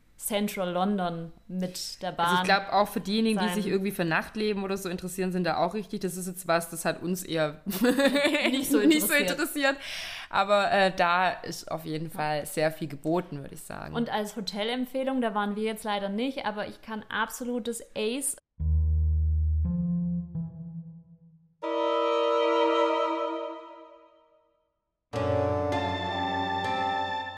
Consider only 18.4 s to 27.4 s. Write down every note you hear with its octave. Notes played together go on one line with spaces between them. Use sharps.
D#2
F3
E3
E4 A#4 D5 D#5
F#2 A#2 D3 C#4
F4 A5
G3
C4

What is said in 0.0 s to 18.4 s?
Central London mit der Bahn. Also ich glaube auch für diejenigen, sein. die sich irgendwie für Nachtleben oder so interessieren, sind da auch richtig. Das ist jetzt was, das hat uns eher nicht, so nicht so interessiert. Aber äh, da ist auf jeden Fall sehr viel geboten, würde ich sagen. Und als Hotelempfehlung, da waren wir jetzt leider nicht, aber ich kann absolut das Ace